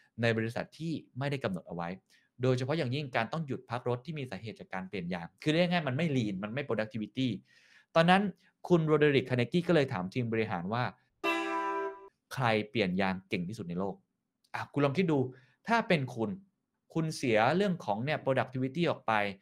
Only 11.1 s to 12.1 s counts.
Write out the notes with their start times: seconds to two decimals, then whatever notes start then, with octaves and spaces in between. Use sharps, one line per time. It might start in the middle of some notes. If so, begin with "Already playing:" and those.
11.24 G3 E4 G4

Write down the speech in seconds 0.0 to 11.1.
ในบริษัทที่ไม่ได้กำหนดเอาไว้ โดยเฉพาะอย่างยิ่งการต้องหยุดพักรถที่มีสาเหตุจากการเปลี่ยนยาง คือเรียกง่ายมันไม่ lean มันไม่ productivity ตอนนั้นคุณโรเดริกคาเนกี้ก็เลยถามทีมบริหารว่า